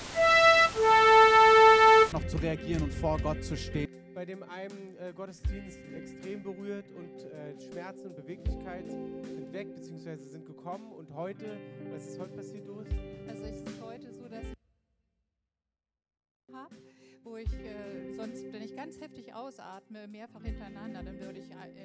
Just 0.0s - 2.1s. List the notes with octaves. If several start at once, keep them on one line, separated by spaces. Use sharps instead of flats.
E5
A4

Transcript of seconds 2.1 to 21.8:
noch zu reagieren und vor Gott zu stehen. Bei dem einen äh, Gottesdienst extrem berührt und äh, Schmerzen und Beweglichkeit sind weg bzw. sind gekommen. Und heute, was ist heute passiert, Doris? Also es ist heute so, dass ich habe wo ich äh, sonst, wenn ich ganz heftig ausatme, mehrfach hintereinander, dann würde ich äh,